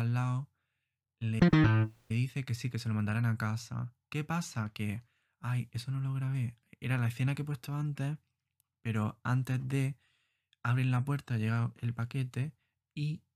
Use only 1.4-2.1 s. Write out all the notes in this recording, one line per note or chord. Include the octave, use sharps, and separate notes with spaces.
F3
D#3
A2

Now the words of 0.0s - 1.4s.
al lado, le